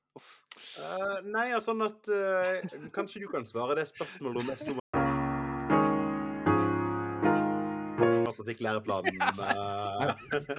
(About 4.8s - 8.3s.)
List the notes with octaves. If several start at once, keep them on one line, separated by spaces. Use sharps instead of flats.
C#2 C#3 A#3 C#4 A#4
D#3 G#3 C#4 G#4 C#5
G#2 F3 C#4 G#4
D#3 G#3 F4 A#4
A#2 A#3 F4 A#4 C#5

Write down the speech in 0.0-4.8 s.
Uff. Eh, nei, altså sånn at uh, Kanskje du kan svare det spørsmålet om mest om